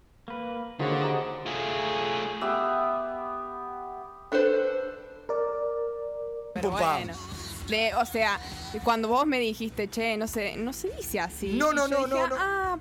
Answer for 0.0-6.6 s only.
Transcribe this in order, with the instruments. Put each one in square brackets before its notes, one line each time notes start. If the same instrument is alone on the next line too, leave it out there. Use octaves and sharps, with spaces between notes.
[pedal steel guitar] A#3 B4
[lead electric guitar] D3 [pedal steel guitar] D#3 A#3 C#5 [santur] F#4 G#4 C5
[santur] D#4 G4 [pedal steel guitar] F#5 D#6
[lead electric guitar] A3 F4 [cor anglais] G#4
[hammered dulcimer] B3 G4 E5
[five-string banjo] D4 A4 B4 C5
[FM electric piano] A#4 D5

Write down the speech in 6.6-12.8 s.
pero pum, pam. bueno. De- o sea, cuando vos me dijiste, che, no sé, no se dice así. No, Y no, yo no, dije, no, no. Ah,